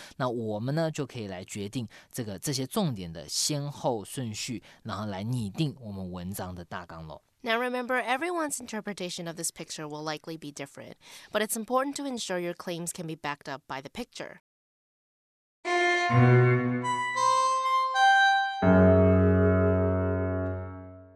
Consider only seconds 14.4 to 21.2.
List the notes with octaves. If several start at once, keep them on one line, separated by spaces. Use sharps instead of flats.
F4
B2
B5
C5
C6
G5
F#2 G#4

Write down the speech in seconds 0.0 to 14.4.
那我们呢就可以来决定这个这些重点的先后顺序，然后来拟定我们文章的大纲喽。Now, remember, everyone's interpretation of this picture will likely be different, but it's important to ensure your claims can be backed up by the picture.